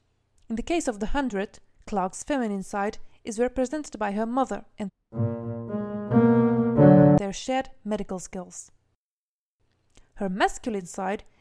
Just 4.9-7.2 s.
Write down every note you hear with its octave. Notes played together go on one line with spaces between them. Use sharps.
A#2
G#3
B2 A#3
D3 F#3